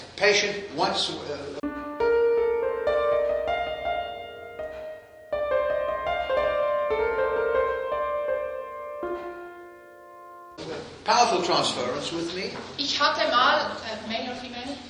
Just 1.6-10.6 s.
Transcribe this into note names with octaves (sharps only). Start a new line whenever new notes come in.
D4
A#4
A4
C5
D5
D#5
D#5
F5
D#5
F5
D#5
D5
C5
D#5
D#5
F5
C5
D5
D#5
A4
A#4
A#4
C5
A#4
C5
D5
C5
F4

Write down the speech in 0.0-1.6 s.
patient once, uh,